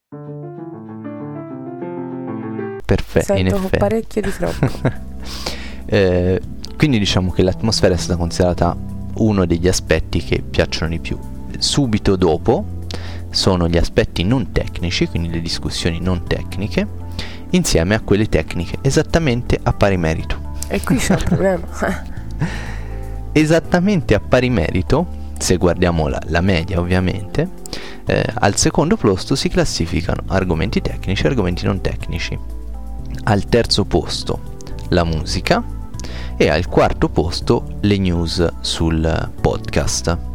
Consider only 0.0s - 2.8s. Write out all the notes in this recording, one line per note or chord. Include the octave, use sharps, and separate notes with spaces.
D3
D3
F4
E3
A2
A2
D4
D3
E4
C3
F4
F3
C3
C3
A2
A2
G4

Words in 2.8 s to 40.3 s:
Perfetto, in effetti. parecchio di troppo. Eh, quindi diciamo che l'atmosfera è stata considerata uno degli aspetti che piacciono di più. Subito dopo sono gli aspetti non tecnici, quindi le discussioni non tecniche, insieme a quelle tecniche, esattamente a pari merito. E qui c'è un problema. Esattamente a pari merito, se guardiamo la, la media ovviamente, eh, al secondo posto si classificano argomenti tecnici e argomenti non tecnici. Al terzo posto la musica e al quarto posto le news sul podcast